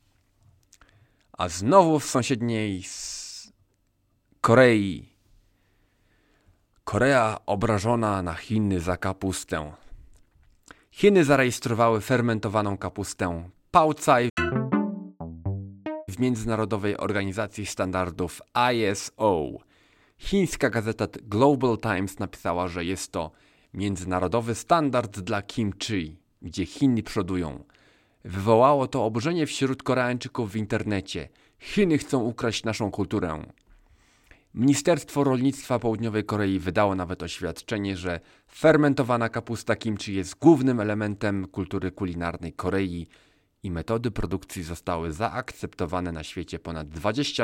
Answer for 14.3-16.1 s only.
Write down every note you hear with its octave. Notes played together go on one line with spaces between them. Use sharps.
E2 F4 E5 E6 F#6
C3 A3
F#3 G#3 D4
E2
G2
D#4